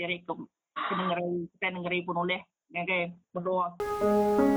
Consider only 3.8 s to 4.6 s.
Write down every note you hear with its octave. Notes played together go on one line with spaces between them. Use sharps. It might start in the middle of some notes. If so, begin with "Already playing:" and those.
Already playing: G#4
G#3
C#4